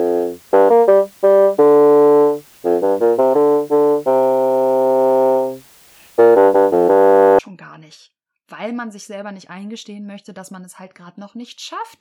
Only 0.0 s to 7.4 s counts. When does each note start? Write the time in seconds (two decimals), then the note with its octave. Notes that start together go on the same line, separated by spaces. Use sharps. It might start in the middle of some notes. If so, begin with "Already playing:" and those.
Already playing: F2
0.53 G2
0.70 A#3
0.88 G3
1.23 G3
1.59 D3
2.65 F2
2.83 G2
3.01 A#2
3.18 C3
3.35 D3
3.71 D3
4.06 C3
6.19 A#2
6.36 G2
6.54 G2
6.72 F2
6.89 G2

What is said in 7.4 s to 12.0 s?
schon gar nicht weil man sich selber nicht eingestehen möchte, dass man es halt gerade noch nicht schafft,